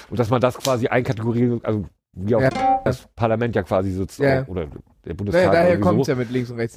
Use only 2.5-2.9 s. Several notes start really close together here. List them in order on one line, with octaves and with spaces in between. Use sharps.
F4 C4 C#4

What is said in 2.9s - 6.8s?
das Parlament ja quasi sitzt Ja. oder der Bundestag Naja, daher kommt es so. ja mit links und rechts.